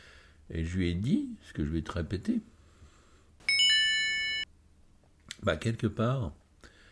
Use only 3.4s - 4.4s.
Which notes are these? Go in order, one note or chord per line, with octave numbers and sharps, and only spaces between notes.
C#7
F#7
A6